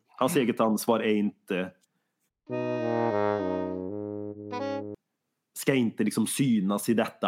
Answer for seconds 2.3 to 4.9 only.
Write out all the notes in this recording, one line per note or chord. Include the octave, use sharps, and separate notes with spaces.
B2 D#4
A#2
G#2
F#2
G#2
G#2
B3
C#4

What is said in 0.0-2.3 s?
Hans eget ansvar är inte